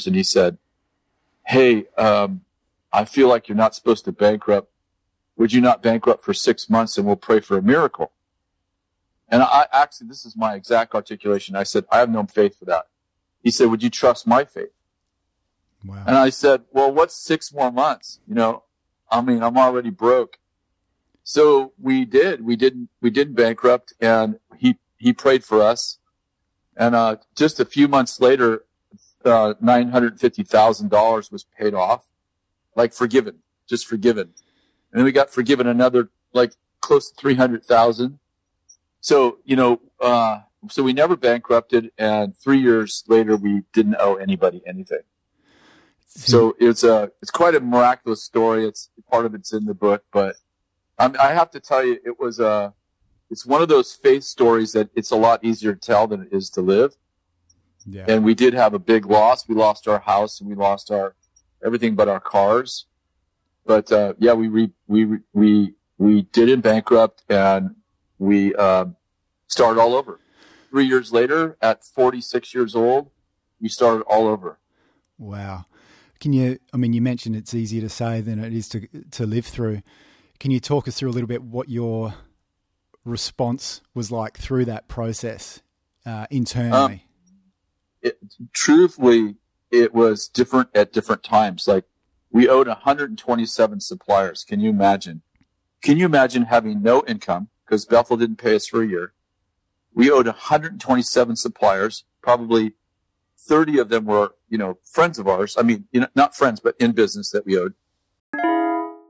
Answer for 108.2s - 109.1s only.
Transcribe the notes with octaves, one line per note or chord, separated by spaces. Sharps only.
D4
F5
E4
G#4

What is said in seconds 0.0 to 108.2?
and he said, "Hey, um, I feel like you're not supposed to bankrupt. Would you not bankrupt for six months and we'll pray for a miracle? And I actually, this is my exact articulation. I said, I have no faith for that. He said, would you trust my faith? Wow. And I said, well, what's six more months? You know, I mean, I'm already broke. So we did, we didn't, we didn't bankrupt and he, he prayed for us. And, uh, just a few months later, uh, $950,000 was paid off like forgiven, just forgiven. And then we got forgiven another like close to 300,000. So, you know, uh, so we never bankrupted and three years later we didn't owe anybody anything. So it's a, it's quite a miraculous story. It's part of it's in the book, but I'm, I have to tell you, it was a, it's one of those faith stories that it's a lot easier to tell than it is to live. Yeah. And we did have a big loss. We lost our house and we lost our everything but our cars. But uh, yeah, we re- we we we didn't bankrupt and we uh, started all over. Three years later, at 46 years old, we started all over. Wow. Can you? I mean, you mentioned it's easier to say than it is to to live through. Can you talk us through a little bit what your response was like through that process uh, internally? Um, it, truthfully, it was different at different times. Like we owed 127 suppliers. Can you imagine? Can you imagine having no income because Bethel didn't pay us for a year? We owed 127 suppliers. Probably 30 of them were, you know, friends of ours. I mean, you know, not friends, but in business that we owed.